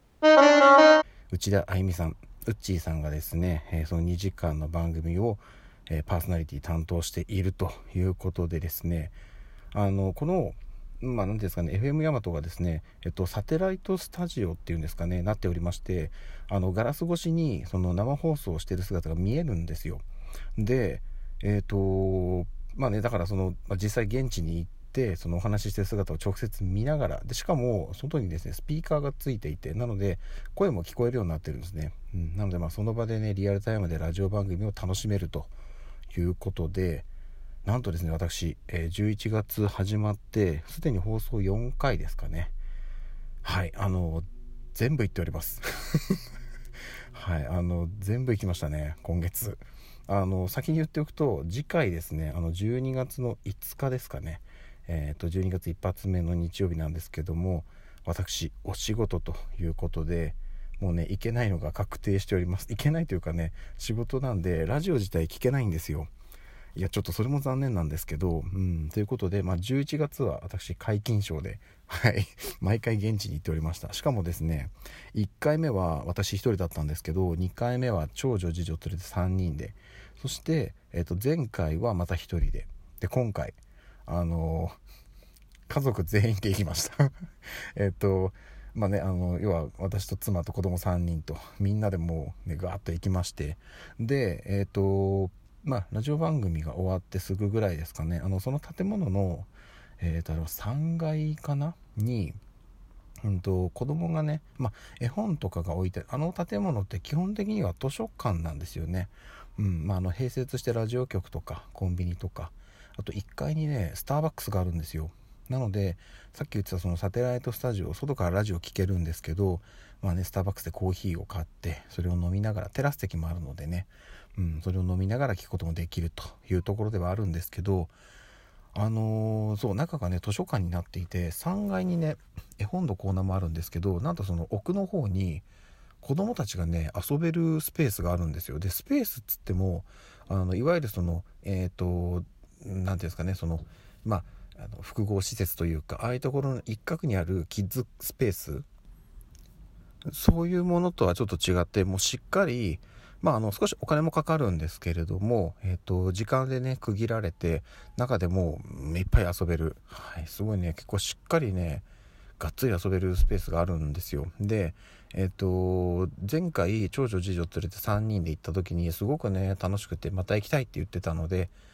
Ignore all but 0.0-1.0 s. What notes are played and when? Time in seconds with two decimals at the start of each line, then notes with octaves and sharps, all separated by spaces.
0.23 D#4
0.37 C#4
0.41 D4
0.60 C#4
0.78 D#4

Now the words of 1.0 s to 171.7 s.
内田あゆみさんウッチーさんがですね、えー、その2時間の番組を、えー、パーソナリティ担当しているということでですねあの、この、まあ、なんですかね、FM ヤマトがですね、えっと、サテライトスタジオっていうんですかね、なっておりまして、あの、ガラス越しに、その生放送をしてる姿が見えるんですよ。で、えっ、と、まあね、だからその、実際現地に行って、そのお話ししてる姿を直接見ながら、で、しかも、外にですね、スピーカーがついていて、なので、声も聞こえるようになってるんですね。うん、なので、まあ、その場でね、リアルタイムでラジオ番組を楽しめるということで、なんとですね、私、え、11月始まって、すでに放送4回ですかね。はい、あの、全部行っております。はい、あの、全部行きましたね、今月。あの、先に言っておくと、次回ですね、あの、12月の5日ですかね。えっ、ー、と、12月一発目の日曜日なんですけども、私、お仕事ということで、もうね、行けないのが確定しております。行けないというかね、仕事なんで、ラジオ自体聞けないんですよ。いや、ちょっとそれも残念なんですけど、うん、ということで、まあ、11月は私、皆勤賞で、 はい、毎回現地に行っておりました。しかもですね、1回目は私1人だったんですけど、2回目は長女、次女連れて3人で、そして、えっ、と、前回はまた1人で、で、今回、あの家族全員で行きましたえっと、まあね、あの、要は私と妻と子供3人と、みんなでもうね、ガーッと行きまして、で、えっ、と、まあ、ラジオ番組が終わってすぐぐらいですかね、あの、その建物の、えーと、3階かな？に、うんと、子供がね、まあ、絵本とかが置いて、あの建物って基本的には図書館なんですよね。うん、まあ、あの、併設してラジオ局とか、コンビニとか、あと1階にね、スターバックスがあるんですよ。なので、さっき言ってたそのサテライトスタジオ、外からラジオ聴けるんですけど、まあね、スターバックスでコーヒーを買って、それを飲みながら、テラス席もあるのでね、うん、それを飲みながら聞くこともできるというところではあるんですけど、あのー、そう、中がね、図書館になっていて、3階にね、絵本のコーナーもあるんですけど、なんとその奥の方に、子供たちがね、遊べるスペースがあるんですよ。で、スペースっつっても、あの、いわゆるその、えっ、ー、と、何ていうんですかね、その、まあ、あの複合施設というかああいうところの一角にあるキッズスペースそういうものとはちょっと違ってもうしっかりまあ、あの、少しお金もかかるんですけれども、えっ、ー、と、時間でね、区切られて、中でもいっぱい遊べる。はい、すごいね、結構しっかりね、がっつり遊べるスペースがあるんですよ。で、えっ、ー、と、前回、長女、次女連れて3人で行った時に、すごくね、楽しくて、また行きたいって言ってたので、